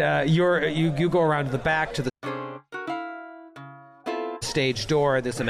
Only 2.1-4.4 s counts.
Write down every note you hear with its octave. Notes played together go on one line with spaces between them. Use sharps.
C3 C#4 D4 G#4 C5
F#4 A#4
E4 F5
C#3
B3 C4 E4 F4 A4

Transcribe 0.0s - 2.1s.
uh, you're you you go around to the back to the